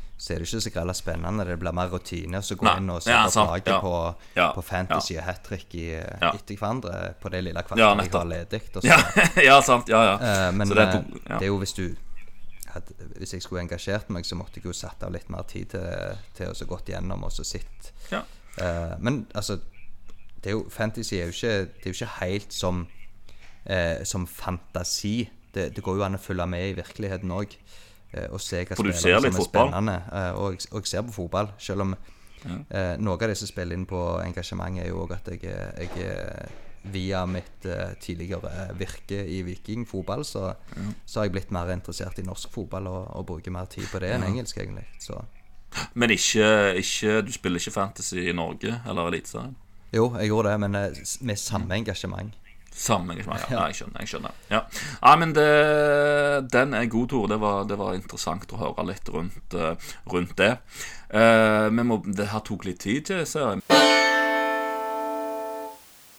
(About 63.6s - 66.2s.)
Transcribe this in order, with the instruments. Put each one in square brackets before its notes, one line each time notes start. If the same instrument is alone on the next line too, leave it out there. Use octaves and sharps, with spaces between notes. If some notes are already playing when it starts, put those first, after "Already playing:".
[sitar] A3 C4 D4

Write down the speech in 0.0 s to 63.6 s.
så er det ikke så grella spennende. Det blir mer rutine å gå inn og sette ja, opp laget ja. på, Ja, på fantasy og hat trick i, etter hverandre på det lille Ja, jeg har ledig. Ja, ja sant. Ja, ja. Uh, men Så det er eh, to- ja. det er jo hvis du Hvis jeg skulle engasjert meg, så måtte jeg jo satt av litt mer tid til, til å gå gått gjennom og så sitt. Ja. Uh, men altså det er jo, Fantasy er jo ikke, det er jo ikke helt som, eh, som fantasi. Det, det går jo an å følge med i virkeligheten òg. Eh, og se hva For du ser litt fotball. Eh, og, og jeg ser på fotball, selv om eh, noe av det som spiller inn på engasjementet, er jo òg at jeg, jeg via mitt eh, tidligere virke i Viking fotball, så, så har jeg blitt mer interessert i norsk fotball og, og bruker mer tid på det enn engelsk, egentlig. Så Men ikke, ikke Du spiller ikke fantasy i Norge eller Eliteserien? Jo, jeg gjorde det, men eh, med samme engasjement. Samme engasjement. Ja, jeg skjønner. jeg skjønner Ja, ja men det, den er god, Tore. Det var, det var interessant å høre litt rundt, eh, rundt det. Eh, må, det her tok litt tid, til, ser jeg.